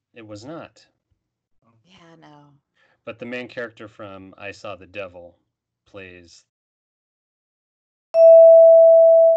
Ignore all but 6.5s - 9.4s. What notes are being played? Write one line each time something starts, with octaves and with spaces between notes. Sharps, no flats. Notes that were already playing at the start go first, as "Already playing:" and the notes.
E5